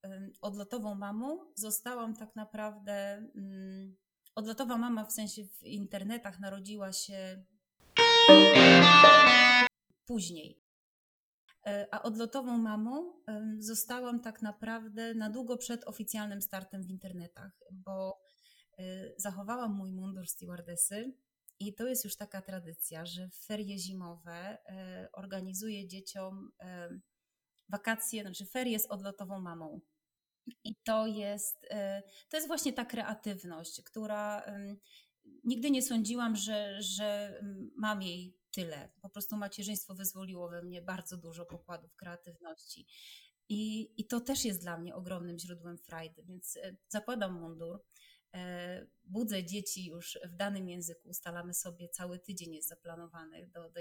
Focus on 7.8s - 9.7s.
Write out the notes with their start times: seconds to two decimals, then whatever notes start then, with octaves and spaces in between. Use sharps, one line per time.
7.98 A#4
8.28 G3 D#4 D5
8.55 C3 F3 D#5
8.82 D4
9.04 D4 D#5
9.27 B3